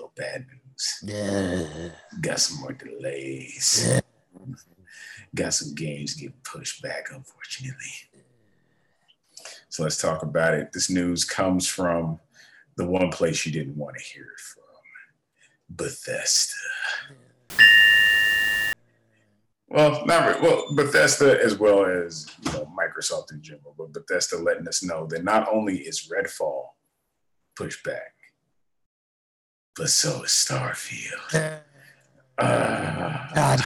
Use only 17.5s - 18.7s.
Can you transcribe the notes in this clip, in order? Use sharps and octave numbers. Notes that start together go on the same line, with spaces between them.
A6 A#6 F7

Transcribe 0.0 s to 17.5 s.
little bad news. Yeah. Got some more delays. Yeah. Got some games getting pushed back, unfortunately. So let's talk about it. This news comes from the one place you didn't want to hear it from Bethesda.